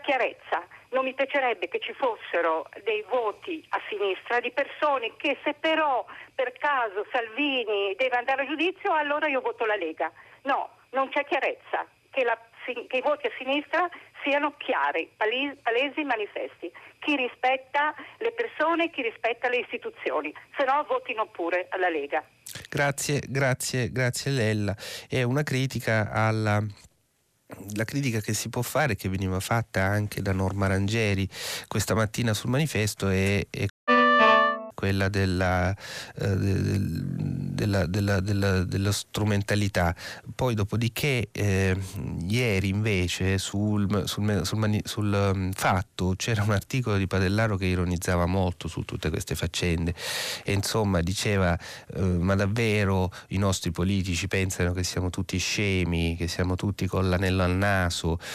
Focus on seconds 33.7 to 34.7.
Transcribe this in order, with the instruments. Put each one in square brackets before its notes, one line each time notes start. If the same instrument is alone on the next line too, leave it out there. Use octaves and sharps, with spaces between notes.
[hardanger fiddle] B3 [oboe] D5
[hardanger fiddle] A3